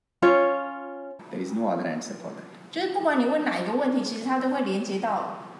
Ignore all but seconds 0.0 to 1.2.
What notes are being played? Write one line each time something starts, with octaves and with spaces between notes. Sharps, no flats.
C#4 F4 C#5